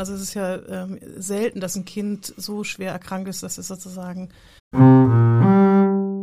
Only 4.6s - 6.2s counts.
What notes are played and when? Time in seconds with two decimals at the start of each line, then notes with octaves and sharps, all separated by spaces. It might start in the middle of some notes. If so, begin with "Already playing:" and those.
4.75 C3
5.09 A#2
5.42 G3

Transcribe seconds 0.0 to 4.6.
Also es ist ja ähm, selten, dass ein Kind so schwer erkrankt ist, dass es sozusagen